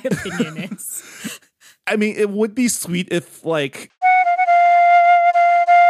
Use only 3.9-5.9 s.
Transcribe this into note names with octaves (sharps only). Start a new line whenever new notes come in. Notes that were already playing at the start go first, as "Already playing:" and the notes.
F#5
F5
F#5
F5
F5
F5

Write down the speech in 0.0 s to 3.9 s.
opinion is. I mean, it would be sweet if like